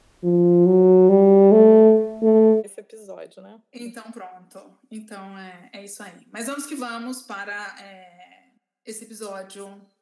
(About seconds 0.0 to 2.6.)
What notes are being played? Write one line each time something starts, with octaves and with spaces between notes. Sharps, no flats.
F3
F#3
G3
A3
A3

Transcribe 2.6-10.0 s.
esse episódio, né? Então, pronto. Então, é, é isso aí. Mas vamos que vamos para é, esse episódio